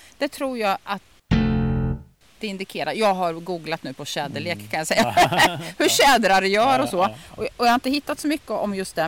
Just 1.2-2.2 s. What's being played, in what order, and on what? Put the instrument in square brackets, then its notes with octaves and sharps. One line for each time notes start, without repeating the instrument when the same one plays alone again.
[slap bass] F1 D2 A3